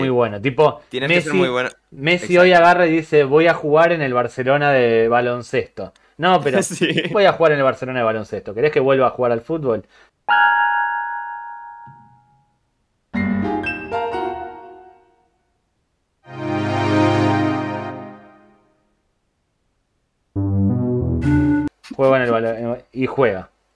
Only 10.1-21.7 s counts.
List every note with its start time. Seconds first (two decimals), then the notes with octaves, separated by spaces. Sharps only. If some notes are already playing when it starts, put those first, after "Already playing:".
10.29 G#5 A#5 F6 F#6 G#6
13.14 F#1 G2 A#6 C7
13.42 D#4 F4 G4 G#4
13.63 G6 E7
13.91 A#4 F5 A5 A#5
14.12 F4 F#4 F#5 A#5
16.22 G#2 C3 D#4 F4 D#5 G5
20.36 G2
20.69 B2
21.01 E2
21.23 C#3 D4